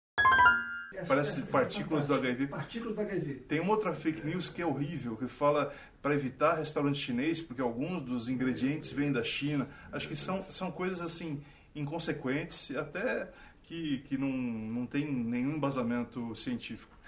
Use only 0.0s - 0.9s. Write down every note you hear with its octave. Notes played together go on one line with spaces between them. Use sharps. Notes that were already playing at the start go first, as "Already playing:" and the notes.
G#6
C6
G6
B5
F6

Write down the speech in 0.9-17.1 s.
Essa, Parece essa é partículas do fantástica. HIV. Partículas do HIV. Tem uma outra fake news que é horrível, que fala para evitar restaurante chinês, porque alguns dos ingredientes vêm da China. Acho que são, são coisas assim inconsequentes, e até que, que não, não tem nenhum embasamento científico.